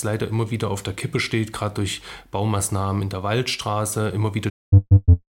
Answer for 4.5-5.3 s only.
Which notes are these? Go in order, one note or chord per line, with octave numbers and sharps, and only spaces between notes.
G2
G2
F2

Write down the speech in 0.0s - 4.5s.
leider immer wieder auf der Kippe steht, gerade durch Baumaßnahmen in der Waldstraße, immer wieder